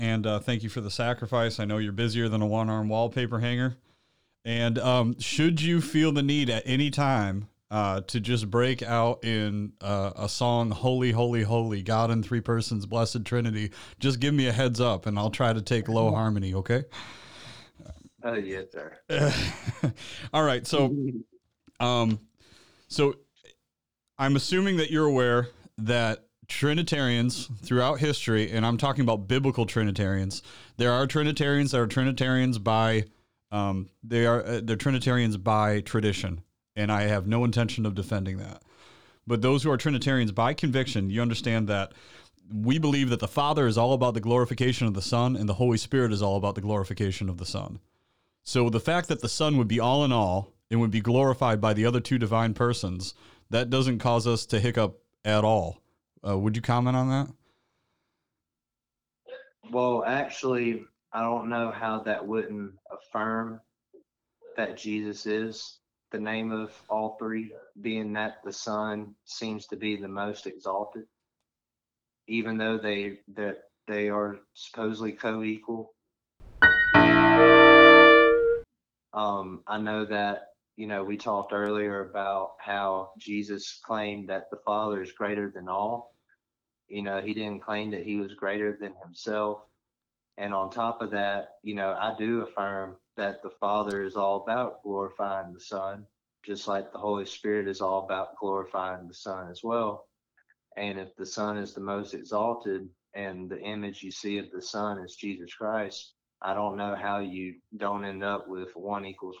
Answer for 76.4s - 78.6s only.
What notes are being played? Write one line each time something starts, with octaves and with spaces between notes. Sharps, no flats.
F#6 A#6
A#1 E4
A#4 D5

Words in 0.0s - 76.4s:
And uh, thank you for the sacrifice. I know you're busier than a one arm wallpaper hanger. And um, should you feel the need at any time uh, to just break out in uh, a song, Holy, Holy, Holy, God in Three Persons, Blessed Trinity, just give me a heads up and I'll try to take low harmony, okay? Oh, yes, sir. All right. So, um, so I'm assuming that you're aware that Trinitarians throughout history, and I'm talking about biblical Trinitarians. There are Trinitarians that are Trinitarians by um, they are uh, they're Trinitarians by tradition, and I have no intention of defending that. But those who are Trinitarians by conviction, you understand that we believe that the Father is all about the glorification of the Son, and the Holy Spirit is all about the glorification of the Son. So the fact that the Son would be all in all and would be glorified by the other two divine persons, that doesn't cause us to hiccup at all. Uh, would you comment on that? Well, actually, I don't know how that wouldn't affirm that Jesus is the name of all three, being that the Son seems to be the most exalted, even though they that they are supposedly co-equal.